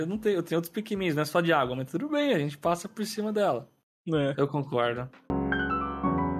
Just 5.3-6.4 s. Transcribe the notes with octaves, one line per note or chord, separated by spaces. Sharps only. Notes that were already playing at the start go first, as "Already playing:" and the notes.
Already playing: C#2 C#3 F#3
G6
F#6
E6
D6
E2 C#3 F#3 C#6
B5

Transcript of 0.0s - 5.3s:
Eu não tenho, eu tenho outros Pikmins, não é só de água, mas tudo bem, a gente passa por cima dela. Né? Eu concordo.